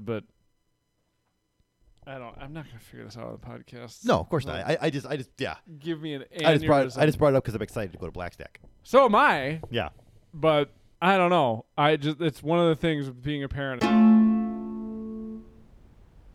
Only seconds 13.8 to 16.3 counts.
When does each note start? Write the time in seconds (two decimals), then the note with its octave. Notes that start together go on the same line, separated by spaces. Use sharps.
13.81 A3 C#4 F4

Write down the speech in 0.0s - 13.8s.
but I don't. I'm not gonna figure this out on the podcast. No, of course Well, not. I, I just I just yeah. give me an. I just brought it, I aneurysm. just brought it up because I'm excited to go to Black Stack. So am I, Yeah. but I don't know. I just it's one of the things with being a parent